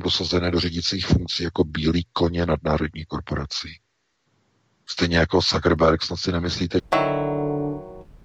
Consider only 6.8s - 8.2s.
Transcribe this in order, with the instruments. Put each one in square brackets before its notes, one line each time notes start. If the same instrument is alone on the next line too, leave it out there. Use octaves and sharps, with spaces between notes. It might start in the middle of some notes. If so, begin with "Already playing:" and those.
[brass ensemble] D3 [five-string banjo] D#3 F#3 E4